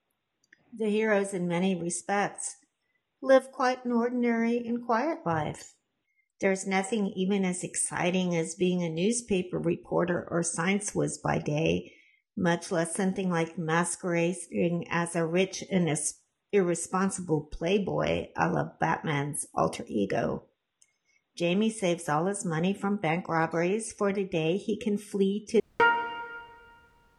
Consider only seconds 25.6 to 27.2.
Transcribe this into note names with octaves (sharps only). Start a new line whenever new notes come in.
A#4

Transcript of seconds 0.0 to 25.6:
The heroes, in many respects, live quite an ordinary and quiet life. There's nothing even as exciting as being a newspaper reporter or science whiz by day, much less something like masquerading as a rich and irresponsible playboy a la Batman's alter ego. Jamie saves all his money from bank robberies for the day he can flee to